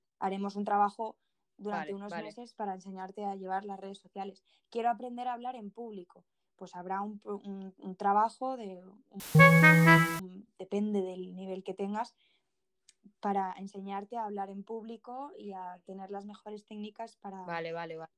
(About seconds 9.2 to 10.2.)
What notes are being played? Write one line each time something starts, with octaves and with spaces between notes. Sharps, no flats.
D#3
E3 C#5
D#4
E4